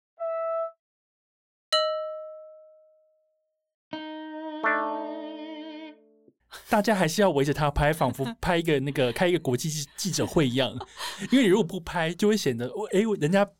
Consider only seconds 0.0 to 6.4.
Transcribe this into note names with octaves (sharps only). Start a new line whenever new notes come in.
E5
D#5 E6 F#7
D#4
A3 D4